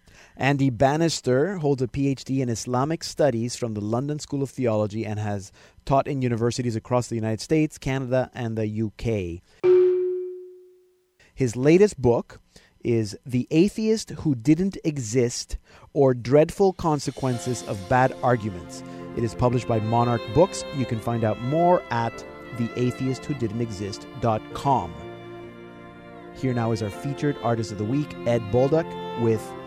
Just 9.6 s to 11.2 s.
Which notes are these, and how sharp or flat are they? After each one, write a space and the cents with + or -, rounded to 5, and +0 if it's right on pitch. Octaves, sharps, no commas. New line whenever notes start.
F#4 -25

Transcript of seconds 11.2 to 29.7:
His latest book is The Atheist Who Didn't Exist or Dreadful Consequences of Bad Arguments. It is published by Monarch Books. You can find out more at theatheistwhodidn'texist.com. Here now is our featured artist of the week, Ed Bolduc, with